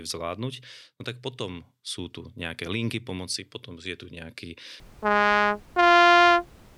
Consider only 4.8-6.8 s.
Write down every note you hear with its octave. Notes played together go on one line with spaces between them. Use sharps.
G#3
F4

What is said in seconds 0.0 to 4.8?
zvládnuť, no tak potom sú tu nejaké linky pomoci, potom je tu nejaký,